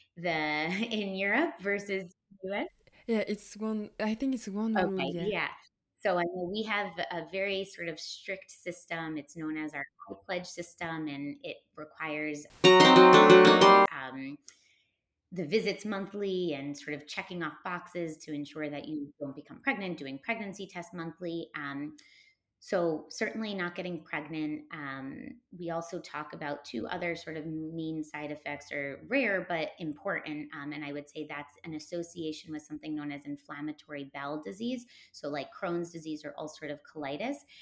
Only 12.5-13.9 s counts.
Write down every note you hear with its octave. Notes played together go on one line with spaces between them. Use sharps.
F#3 A#5
C4 D#4 C6
F#3
A3 D4
F#3
A#3 D#4
G3 C6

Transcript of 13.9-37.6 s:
Um, the visits monthly and sort of checking off boxes to ensure that you don't become pregnant, doing pregnancy tests monthly. Um, so, certainly not getting pregnant. Um, we also talk about two other sort of main side effects, or rare but important. Um, and I would say that's an association with something known as inflammatory bowel disease. So, like Crohn's disease or ulcerative colitis.